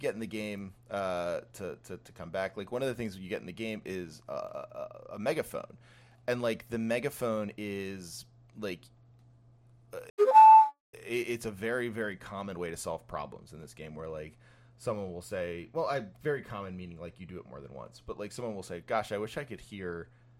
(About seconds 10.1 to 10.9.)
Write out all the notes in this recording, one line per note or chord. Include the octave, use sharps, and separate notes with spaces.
G#4
C5
A5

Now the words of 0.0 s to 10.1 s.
get in the game uh to to, to come back like one of the things you get in the game is a, a, a megaphone. And like the megaphone is like uh,